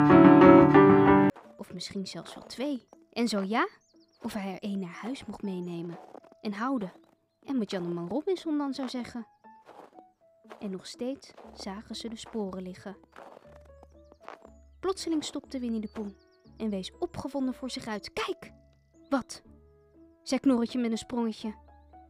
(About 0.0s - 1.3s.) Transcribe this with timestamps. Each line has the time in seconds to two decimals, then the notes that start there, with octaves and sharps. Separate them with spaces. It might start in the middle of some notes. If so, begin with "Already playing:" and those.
Already playing: D3
0.10 F#3 C#4 E4
0.25 D3
0.41 F#3 C#4 E4
0.58 D3
0.74 G3 D4 G4
0.90 D3
1.06 G3 D4 G4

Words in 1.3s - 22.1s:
Of misschien zelfs wel twee. En zo ja, of hij er één naar huis mocht meenemen en houden. En wat Janneman Robinson dan zou zeggen. En nog steeds zagen ze de sporen liggen. Plotseling stopte Winnie de Poel en wees opgewonden voor zich uit. Kijk! Wat? zei Knorretje met een sprongetje.